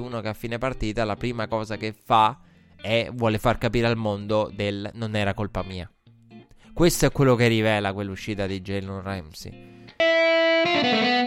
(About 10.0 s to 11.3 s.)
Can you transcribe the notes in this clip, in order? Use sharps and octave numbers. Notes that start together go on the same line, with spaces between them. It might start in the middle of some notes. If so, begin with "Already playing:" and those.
Already playing: E4
F4
D4
B3
A3
B3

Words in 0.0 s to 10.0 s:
Uno che a fine partita la prima cosa che fa è vuole far capire al mondo del non era colpa mia. Questo è quello che rivela quell'uscita di Jalen Ramsey.